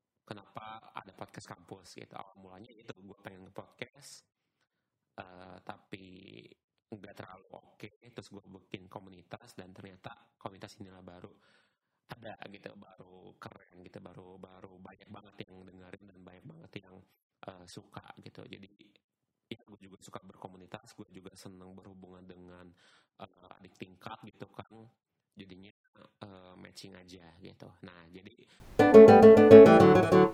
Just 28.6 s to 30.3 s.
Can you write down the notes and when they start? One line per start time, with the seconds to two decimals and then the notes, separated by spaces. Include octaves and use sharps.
28.79 B3 D4
28.94 A3 C#4
29.08 G3 B3
29.22 A3 C#4
29.37 B3 D4
29.51 A3 C#4
29.66 E3 G3
29.80 D3 F#3
29.95 F#3
30.03 E3
30.12 D3 F#3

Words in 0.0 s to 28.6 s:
kenapa ada podcast kampus gitu. Awal mulanya itu gue pengen podcast uh, tapi nggak terlalu oke. Okay. terus gue bikin komunitas dan ternyata komunitas inilah baru ada gitu baru keren gitu baru baru banyak banget yang dengerin dan banyak banget yang uh, suka gitu. Jadi ya gue juga suka berkomunitas gue juga senang berhubungan dengan uh, adik tingkat gitu kan jadinya uh, matching aja gitu nah jadi